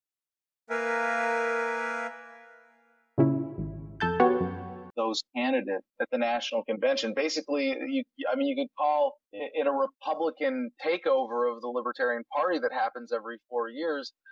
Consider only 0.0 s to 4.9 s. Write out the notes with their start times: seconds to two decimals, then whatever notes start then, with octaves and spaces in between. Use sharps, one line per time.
0.70 A#3 A#4 B4 E5 F5 G#5
3.18 A#2 C#3 C#4 E4
3.58 G#1
4.00 F2 A4 A5 G6
4.20 B3 F#4 G4 B4 C#5 F#5
4.40 F#2